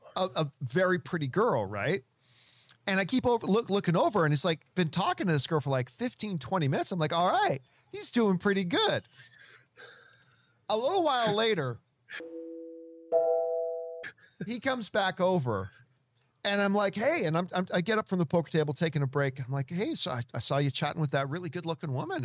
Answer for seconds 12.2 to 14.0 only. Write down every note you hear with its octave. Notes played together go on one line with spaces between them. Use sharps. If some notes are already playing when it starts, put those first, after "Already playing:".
Already playing: E4 B4
B4 E5 G5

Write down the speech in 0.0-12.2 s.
a, a very pretty girl, right? And I keep over look, looking over, and he's like been talking to this girl for like 15, 20 minutes. I'm like, all right, he's doing pretty good. A little while later,